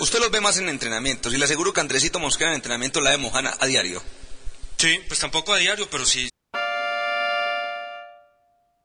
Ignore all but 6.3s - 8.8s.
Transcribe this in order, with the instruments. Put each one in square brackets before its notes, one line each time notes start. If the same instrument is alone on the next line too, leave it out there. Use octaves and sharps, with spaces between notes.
[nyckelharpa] D5 F5